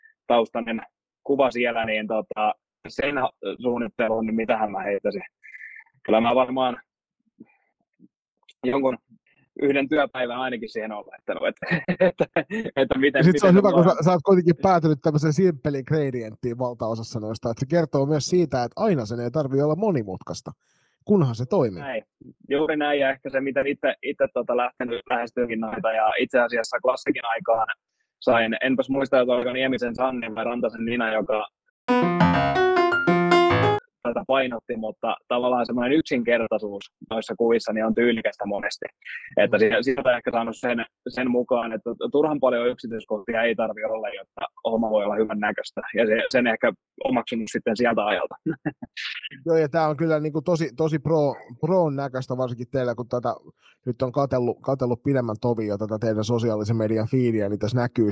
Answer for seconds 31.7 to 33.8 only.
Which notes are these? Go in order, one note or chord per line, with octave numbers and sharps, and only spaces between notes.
B3
F3
F2
C#2
F#4
F4
F6
F3
F4
A1
G#4